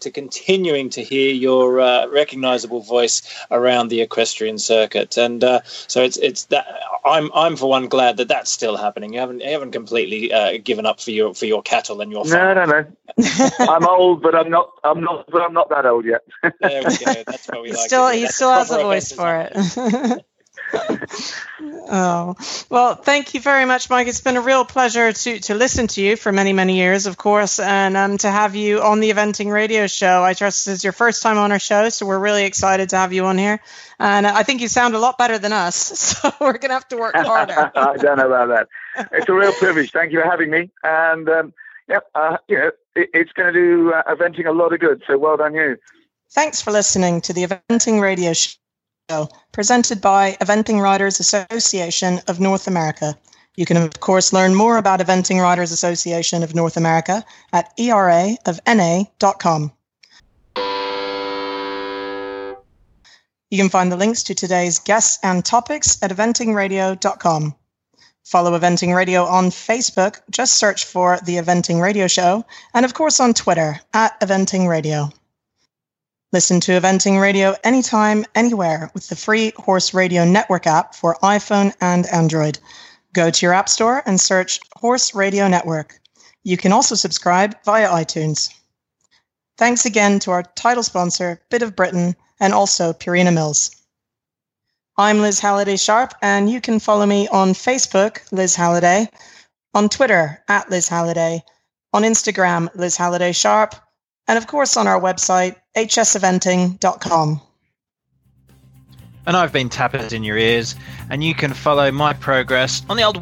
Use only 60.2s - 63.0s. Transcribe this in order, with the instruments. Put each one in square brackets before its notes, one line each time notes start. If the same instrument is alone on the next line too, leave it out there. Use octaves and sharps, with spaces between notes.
[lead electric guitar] G4 B4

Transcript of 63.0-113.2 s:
You can find the links to today's guests and topics at eventingradio.com. Follow Eventing Radio on Facebook. Just search for The Eventing Radio Show. And, of course, on Twitter at Eventing Radio. Listen to Eventing Radio anytime, anywhere with the free Horse Radio Network app for iPhone and Android. Go to your App Store and search Horse Radio Network. You can also subscribe via iTunes. Thanks again to our title sponsor, Bit of Britain, and also Purina Mills. I'm Liz Halliday Sharp, and you can follow me on Facebook, Liz Halliday, on Twitter, at Liz Halliday, on Instagram, Liz Halliday Sharp, and of course on our website, hseventing.com. And I've been Tappers in your ears, and you can follow my progress on the old